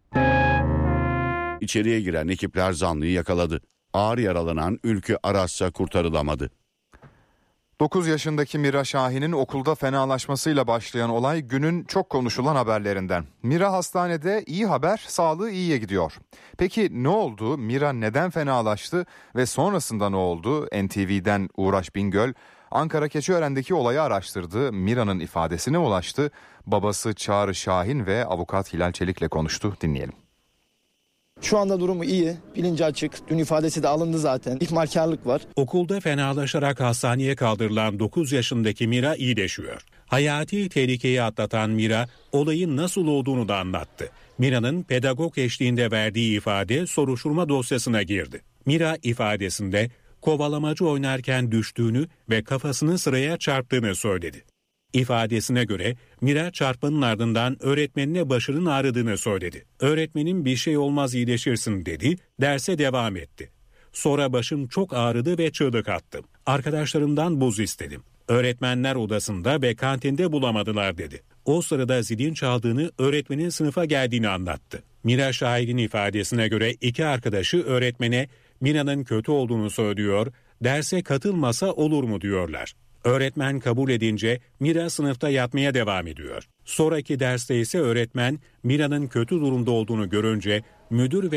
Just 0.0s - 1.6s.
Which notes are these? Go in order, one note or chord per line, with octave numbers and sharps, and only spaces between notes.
D#2 C3 C4 C#4 G#5
F4